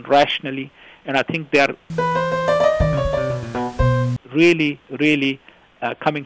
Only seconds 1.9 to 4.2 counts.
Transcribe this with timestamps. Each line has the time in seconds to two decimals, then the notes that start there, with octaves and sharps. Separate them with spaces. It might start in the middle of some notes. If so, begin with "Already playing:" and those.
Already playing: E3
1.98 B4
2.15 C5
2.32 C5
2.48 D5
2.60 D5
2.64 D#5
2.80 D#3 D5
2.93 C#3 C#5
3.05 D3
3.13 C3 D5
3.30 B2
3.42 A#2
3.54 B2
3.79 B2 C5